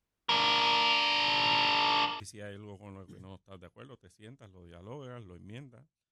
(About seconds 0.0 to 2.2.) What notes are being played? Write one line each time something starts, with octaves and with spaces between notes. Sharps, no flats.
D4 A#4